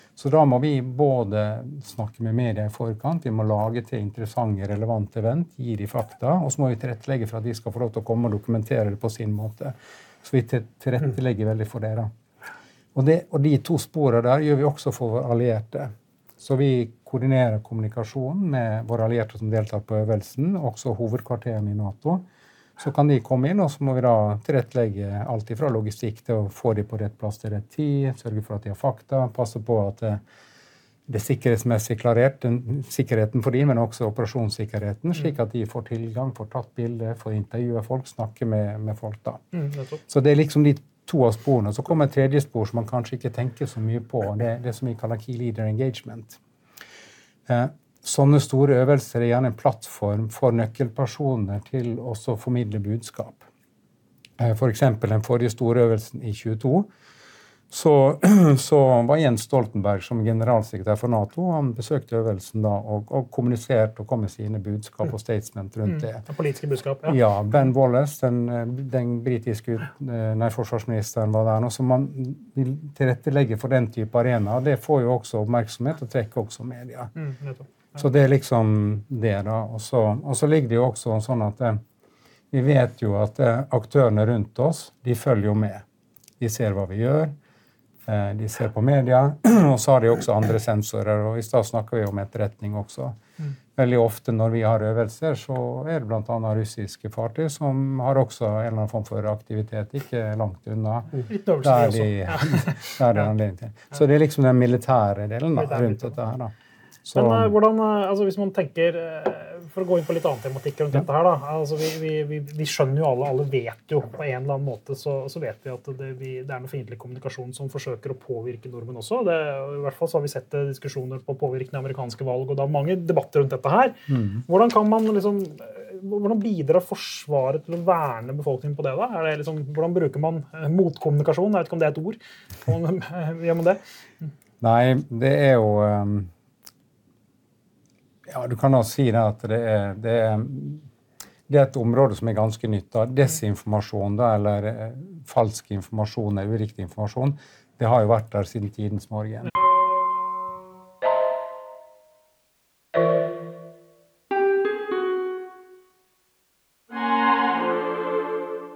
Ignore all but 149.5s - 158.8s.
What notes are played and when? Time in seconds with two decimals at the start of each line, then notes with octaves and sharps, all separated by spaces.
149.55 F#3 C6 C#6
151.02 C5 D#5 E5 A5 A#5 C6
152.94 E3 F4 A#4 C5 D5 E5
154.31 G4
154.65 G#4
154.91 F#4
156.93 A#3 C#4 F#5 G#5 A#5 C6
157.56 F3 D4 A4 C5